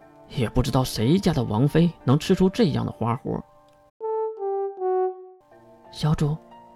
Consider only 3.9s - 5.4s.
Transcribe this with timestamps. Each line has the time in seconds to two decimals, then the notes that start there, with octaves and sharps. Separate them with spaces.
4.01 A4
4.40 G4
4.79 F#4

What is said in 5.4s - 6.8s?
小主，